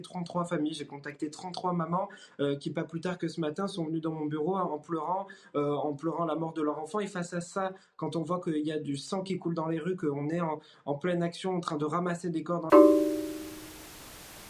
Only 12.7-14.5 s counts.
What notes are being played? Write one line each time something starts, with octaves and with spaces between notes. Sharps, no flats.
D#4 E4 F#4 G4 D5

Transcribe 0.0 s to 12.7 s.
33 familles, j'ai contacté 33 mamans euh, qui, pas plus tard que ce matin, sont venues dans mon bureau en pleurant, euh, en pleurant la mort de leur enfant. Et face à ça, quand on voit qu'il y a du sang qui coule dans les rues, qu'on est en, en, pleine action en train de ramasser des corps dans